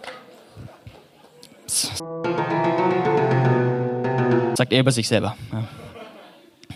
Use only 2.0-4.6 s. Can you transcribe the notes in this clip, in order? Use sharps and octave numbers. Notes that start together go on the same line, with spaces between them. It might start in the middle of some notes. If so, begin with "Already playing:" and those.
Already playing: E3
F3
D#3
E3
F3
F#3
F3
D3
C3
C3
B2
C3
B2
A#2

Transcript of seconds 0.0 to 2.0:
Das